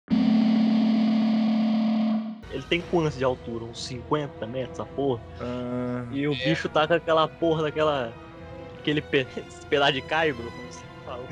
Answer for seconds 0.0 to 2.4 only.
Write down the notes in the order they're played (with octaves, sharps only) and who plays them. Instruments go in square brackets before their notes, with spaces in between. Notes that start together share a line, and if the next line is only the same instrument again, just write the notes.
[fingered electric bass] F#3 A3 B3 C4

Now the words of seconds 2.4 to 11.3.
Ele tem quantos de altura? Uns 50 metros, essa porra? Ah, E o bicho tá com aquela porra daquela. aquele pedaço de caibro, como você fala.